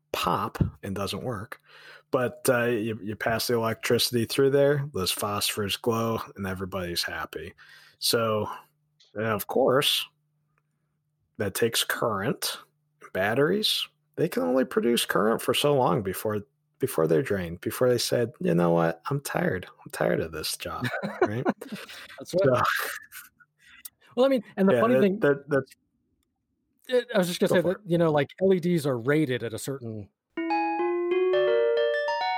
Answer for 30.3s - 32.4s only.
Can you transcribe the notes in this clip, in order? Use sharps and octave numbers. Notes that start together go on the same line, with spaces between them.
E4
G#5
F4
F#4
D5
A#4
D5
A6
A#5
F#5